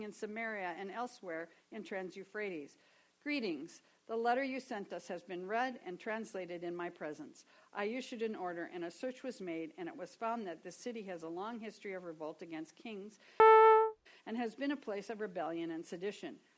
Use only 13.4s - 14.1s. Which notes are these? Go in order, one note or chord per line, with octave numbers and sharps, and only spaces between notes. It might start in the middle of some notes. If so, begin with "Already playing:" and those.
Already playing: A4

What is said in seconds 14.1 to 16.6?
and has been a place of rebellion and sedition.